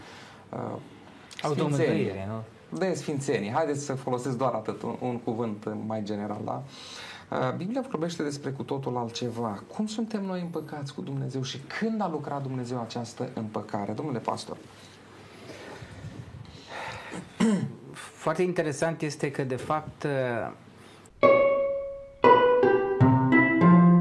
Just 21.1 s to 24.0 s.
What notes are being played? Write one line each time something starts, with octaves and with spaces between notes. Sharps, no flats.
C#5
B4
G4
C3
E4
F3